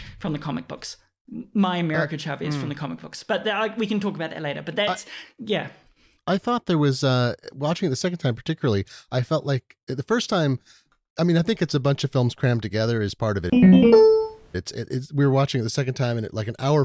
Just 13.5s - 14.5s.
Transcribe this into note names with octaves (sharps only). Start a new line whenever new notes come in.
B3
F#3
C4
A#3
A4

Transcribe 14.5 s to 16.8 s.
It's, it, it's we were watching it the second time and at like an hour